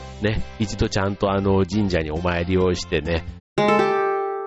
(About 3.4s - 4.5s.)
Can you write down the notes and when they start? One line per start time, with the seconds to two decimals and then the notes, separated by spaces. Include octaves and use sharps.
3.58 G#3
3.68 A4
3.79 G4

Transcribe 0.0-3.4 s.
ね、一度ちゃんとあの神社にお参りをしてね、